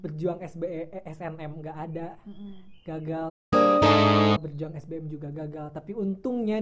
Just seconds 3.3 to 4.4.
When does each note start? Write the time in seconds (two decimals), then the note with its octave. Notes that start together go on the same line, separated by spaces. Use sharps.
3.53 G3 A#3 D4 G#4 C5 D5 D#6
3.82 G#2 G#3 D#4 A4 E5